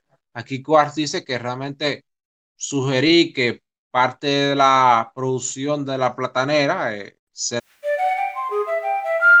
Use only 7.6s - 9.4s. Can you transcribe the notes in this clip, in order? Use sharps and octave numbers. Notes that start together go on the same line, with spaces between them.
D5
F#5
G5
C6
G#4
E5
G5
E5
F6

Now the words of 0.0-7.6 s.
Aquí Quartz dice que realmente sugerí que parte de la producción de la platanera eh, se